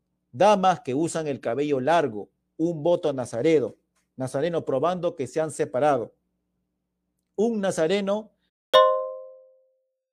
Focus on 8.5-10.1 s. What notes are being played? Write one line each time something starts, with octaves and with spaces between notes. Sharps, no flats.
C5 D#5 C6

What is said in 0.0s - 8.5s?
Damas que usan el cabello largo, un voto nazareno, nazareno probando que se han separado. Un nazareno